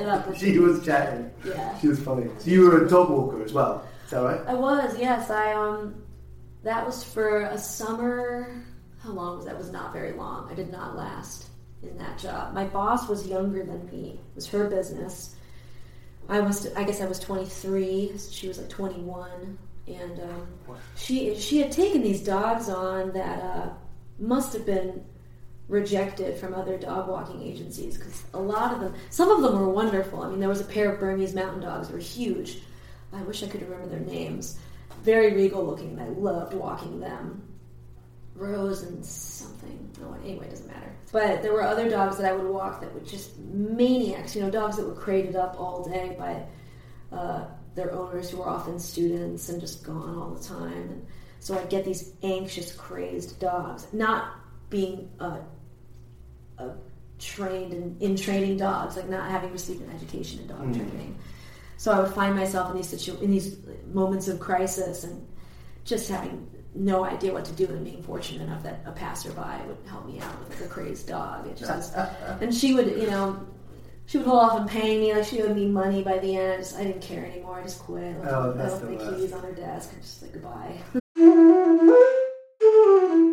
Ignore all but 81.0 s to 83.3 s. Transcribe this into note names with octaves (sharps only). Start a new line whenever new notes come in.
E4
F#4
E4
F#4
E4
E4
B4
C5
A4
A4
G4
F#4
E4